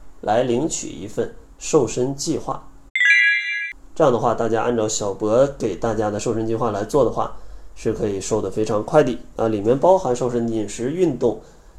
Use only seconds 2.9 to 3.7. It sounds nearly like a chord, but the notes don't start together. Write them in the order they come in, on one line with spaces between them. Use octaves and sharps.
C7 B6 G#6 D7